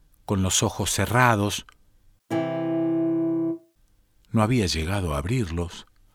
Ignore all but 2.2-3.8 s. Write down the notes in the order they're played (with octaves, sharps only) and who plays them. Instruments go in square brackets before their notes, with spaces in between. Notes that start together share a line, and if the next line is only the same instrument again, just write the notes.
[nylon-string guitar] C3 E3 E4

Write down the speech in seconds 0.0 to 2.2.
con los ojos cerrados.